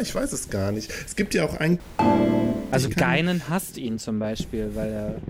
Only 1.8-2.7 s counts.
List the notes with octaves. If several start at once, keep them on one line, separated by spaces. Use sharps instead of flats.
D2 A#2 G3 C4 E4 C5 A5